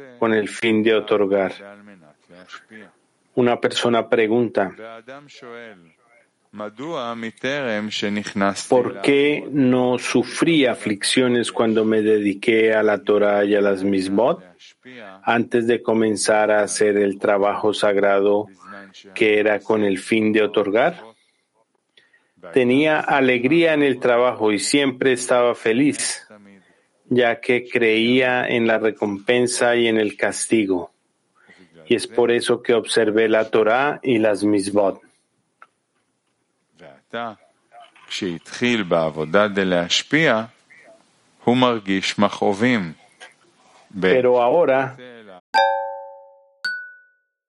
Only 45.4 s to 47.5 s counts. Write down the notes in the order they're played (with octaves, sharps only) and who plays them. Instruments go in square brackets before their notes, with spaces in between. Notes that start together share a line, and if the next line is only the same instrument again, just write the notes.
[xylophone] C#5 G5 G6 [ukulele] A5
[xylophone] F#6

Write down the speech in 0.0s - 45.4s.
con el fin de otorgar. Una persona pregunta, ¿Por qué no sufrí aflicciones cuando me dediqué a la Torah y a las misbot antes de comenzar a hacer el trabajo sagrado que era con el fin de otorgar? Tenía alegría en el trabajo y siempre estaba feliz, ya que creía en la recompensa y en el castigo. Y es por eso que observé la Torah y las misbot. Pero ahora